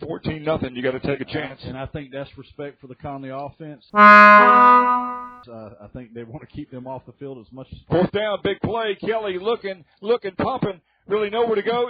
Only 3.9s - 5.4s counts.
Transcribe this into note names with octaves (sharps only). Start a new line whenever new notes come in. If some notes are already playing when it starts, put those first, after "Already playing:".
G#3
B3